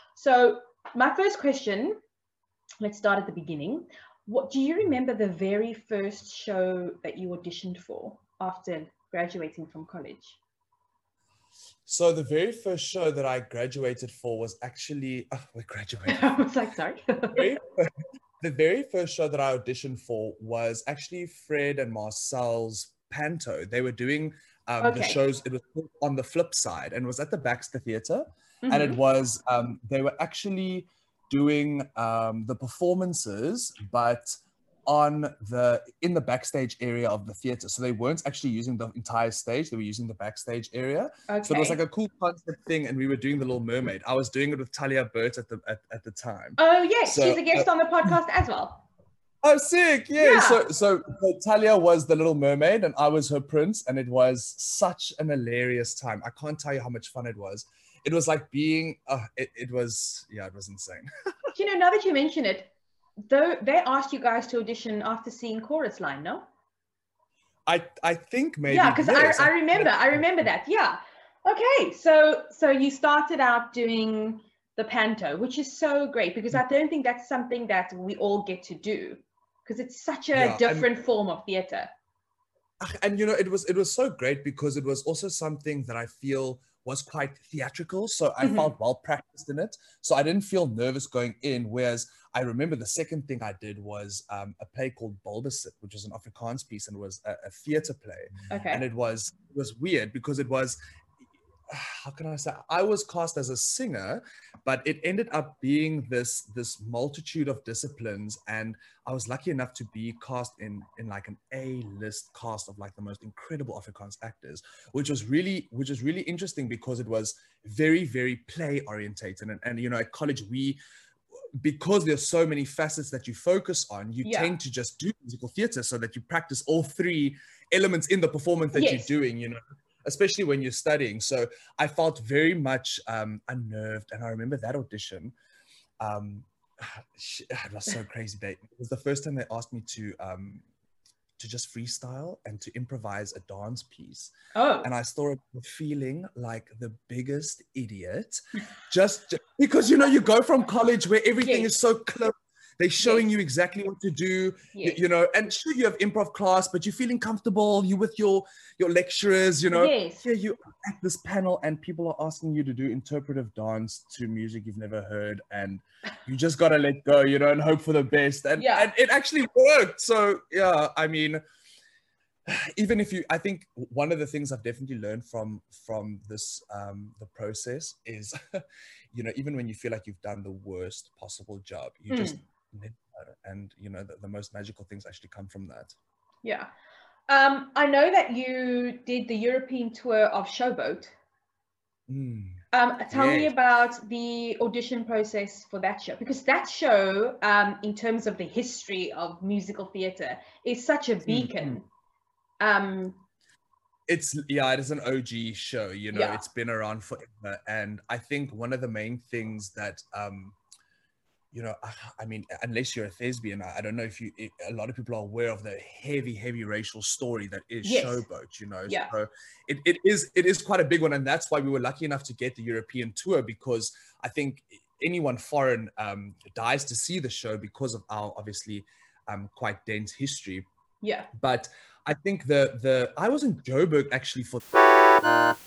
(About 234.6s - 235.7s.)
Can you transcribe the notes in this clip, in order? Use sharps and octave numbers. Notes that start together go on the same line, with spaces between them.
E4 F#4 G4 A4 B4 C#5
A#2 D#4 F4 F#6